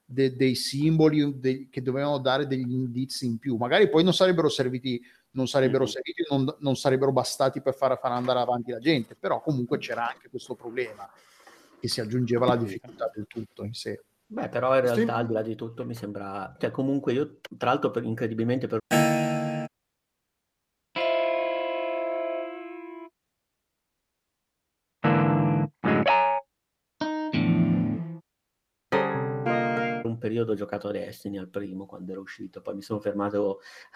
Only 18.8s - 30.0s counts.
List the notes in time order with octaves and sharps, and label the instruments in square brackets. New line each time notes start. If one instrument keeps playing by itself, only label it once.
[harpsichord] D3 D#3 A#3 E4 A4
[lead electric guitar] E4 F4 [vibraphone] C5 D#5 E5
[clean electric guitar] G#2 D3 E3 A#3 D4
F#2 A2 D3 F3 F#3 G#3
C#5 D5 E5 G#5 A#5
D#4
[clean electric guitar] E2 A2 D3 [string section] E3 F3
[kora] D3 G3 [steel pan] C#4 G#4 D#6 [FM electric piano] C5 A#5 G#6
[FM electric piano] C3
[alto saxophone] A#3 [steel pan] F4 D#5
[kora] A#4 [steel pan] F5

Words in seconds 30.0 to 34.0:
un periodo ho giocato a Destiny al primo quando era uscito, poi mi sono fermato